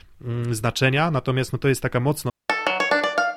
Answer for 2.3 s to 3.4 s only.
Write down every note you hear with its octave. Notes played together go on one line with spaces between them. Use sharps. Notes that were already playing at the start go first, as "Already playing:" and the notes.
A4
F#3
C#5
D4
D5
F5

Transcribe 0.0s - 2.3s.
mm, znaczenia, natomiast no to jest taka mocno